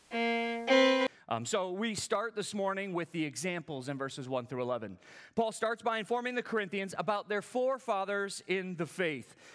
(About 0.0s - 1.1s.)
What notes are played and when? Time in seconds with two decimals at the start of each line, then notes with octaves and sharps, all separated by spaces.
0.11 A#3
0.67 C4 B4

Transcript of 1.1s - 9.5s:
Um, so we start this morning with the examples in verses 1 through 11. Paul starts by informing the Corinthians about their forefathers in the faith.